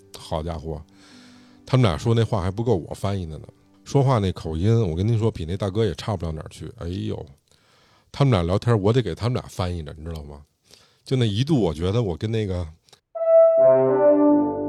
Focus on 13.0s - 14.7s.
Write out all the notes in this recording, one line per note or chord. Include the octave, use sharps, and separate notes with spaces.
E5
C3
D4
G1